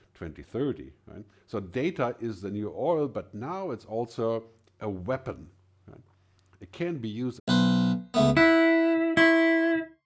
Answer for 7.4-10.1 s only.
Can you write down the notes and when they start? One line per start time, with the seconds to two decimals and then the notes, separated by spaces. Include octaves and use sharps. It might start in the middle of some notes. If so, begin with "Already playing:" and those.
7.48 B1 B4 C5
8.14 C#2 A3 B3
8.37 E4 F#5
9.17 E4 C6 C#6